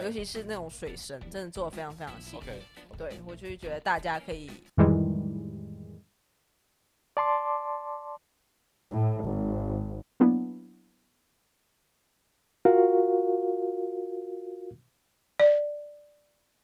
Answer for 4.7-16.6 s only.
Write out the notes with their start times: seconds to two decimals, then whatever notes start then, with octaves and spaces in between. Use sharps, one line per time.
4.77 F2 A2 D#3 E3 G3 G#3
7.17 D5 A5 C6 D6
8.92 A2
9.24 G#1
10.20 F#3 A#3 B3 D4 E4
12.65 F4 F#4 A#4 F5
15.40 D5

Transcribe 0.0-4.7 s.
尤其是那种水声，真的做的非常非常细。OK，对我就觉得大家可以